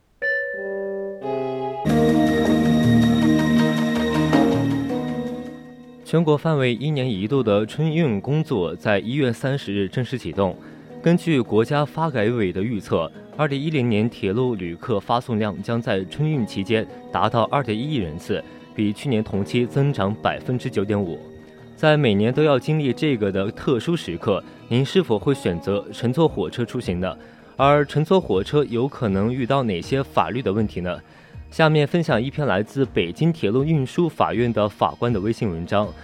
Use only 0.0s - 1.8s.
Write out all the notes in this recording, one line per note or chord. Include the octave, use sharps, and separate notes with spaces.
B4 C#5 A6
G3
C3 G#4 E5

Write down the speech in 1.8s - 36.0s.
全国范围一年一度的春运工作在一月三十日正式启动。根据国家发改委的预测，二零一零年铁路旅客发送量将在春运期间达到二点一亿人次。比去年同期增长百分之九点五，在每年都要经历这个的特殊时刻，您是否会选择乘坐火车出行呢？而乘坐火车有可能遇到哪些法律的问题呢？下面分享一篇来自北京铁路运输法院的法官的微信文章，